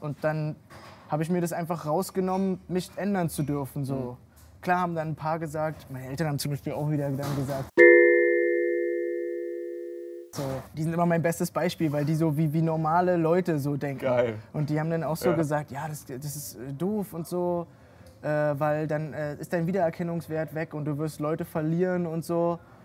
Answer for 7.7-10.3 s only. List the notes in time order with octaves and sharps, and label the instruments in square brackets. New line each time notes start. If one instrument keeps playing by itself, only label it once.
[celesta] F4 G#4 B4 A6 A#6 C7